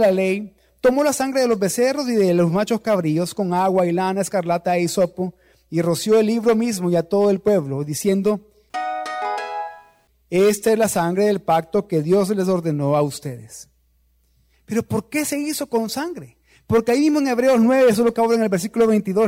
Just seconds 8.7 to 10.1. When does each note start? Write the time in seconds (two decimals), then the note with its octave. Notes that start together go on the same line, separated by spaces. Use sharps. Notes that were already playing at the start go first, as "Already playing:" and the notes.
8.74 D#4 D#5 F#5
9.06 D#5 F#5
9.22 G#4 B4
9.38 E5 G#5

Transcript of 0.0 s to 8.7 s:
la ley, tomó la sangre de los becerros y de los machos cabríos con agua y lana, escarlata e hisopo, y roció el libro mismo y a todo el pueblo, diciendo,